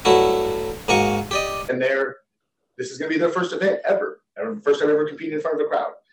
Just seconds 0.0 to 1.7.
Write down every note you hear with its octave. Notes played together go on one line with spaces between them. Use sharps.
G2 F#3 A3 E4 F#4
G#2 A#3 F#4 G#5 C#6
G4 D5 D#5